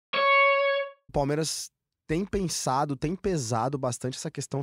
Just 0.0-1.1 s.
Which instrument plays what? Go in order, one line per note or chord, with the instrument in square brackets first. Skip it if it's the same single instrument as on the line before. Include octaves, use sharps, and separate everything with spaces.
[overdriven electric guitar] C#5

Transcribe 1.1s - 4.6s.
Palmeiras tem pensado, tem pesado bastante essa questão